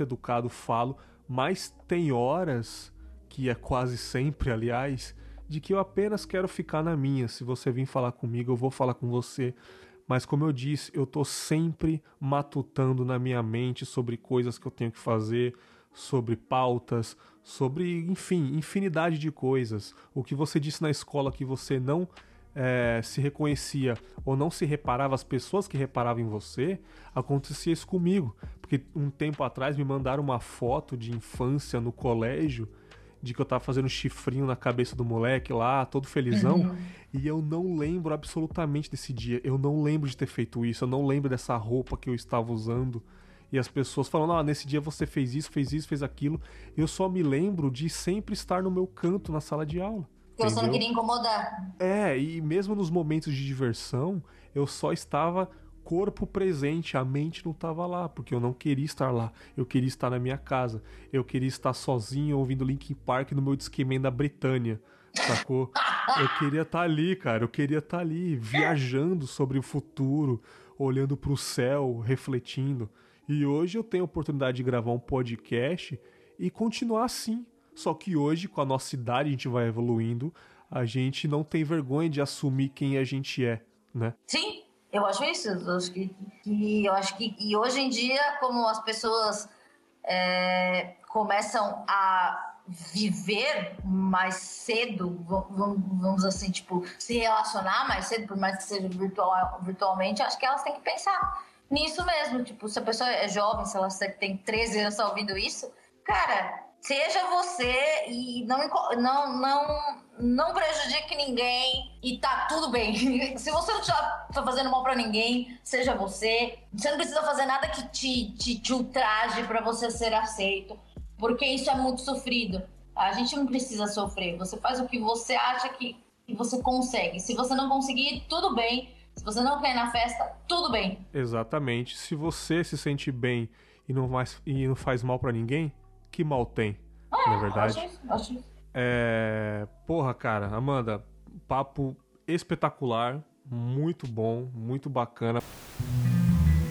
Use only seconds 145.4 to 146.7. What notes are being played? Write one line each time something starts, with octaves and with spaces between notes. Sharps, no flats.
B2
F3
D#2
E3